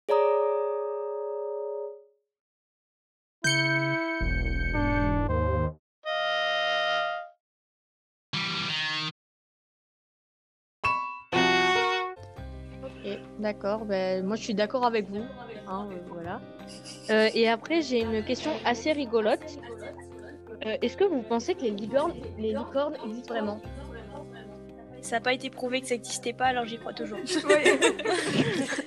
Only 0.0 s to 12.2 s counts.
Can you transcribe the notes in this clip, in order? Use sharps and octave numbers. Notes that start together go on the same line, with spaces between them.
G#4 C#5 D5 A#5 D#6
C#3 E4 G6 C#7
E1 B1
G#2 D4
D#2 C5
D#5 F5
E3 G3
D#3
B5 C#6 E7
C2 F3 F#4
A#4